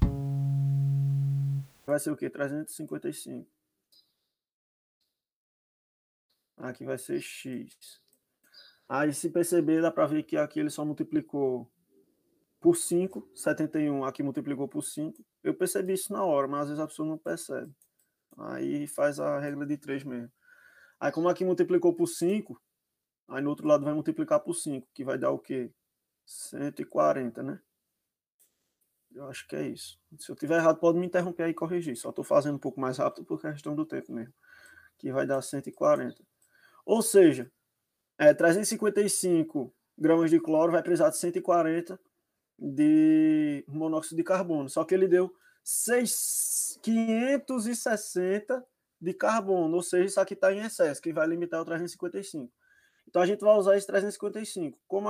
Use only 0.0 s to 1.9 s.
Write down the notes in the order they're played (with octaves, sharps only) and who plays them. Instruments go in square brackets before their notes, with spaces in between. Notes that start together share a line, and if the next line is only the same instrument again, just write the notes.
[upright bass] C#3